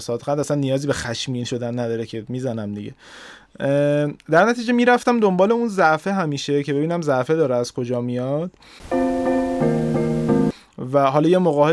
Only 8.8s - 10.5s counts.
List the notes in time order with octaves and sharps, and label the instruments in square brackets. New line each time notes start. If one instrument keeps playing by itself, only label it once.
[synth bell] C4 F4 C5 F5
C4 F4 C5 F5
D#3 A#3 F4 A#4 D#5
D#3 A#3 F4 A#4 D#5
D#3 G#3 C4 F4 A#4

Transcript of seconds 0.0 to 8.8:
سانت قد اصلا نیازی به خشمگین شدن نداره که می‌زنم دیگه. در نتیجه می‌رفتم دنبال اون ضعفه همیشه که ببینم ضعفه داره از کجا میاد.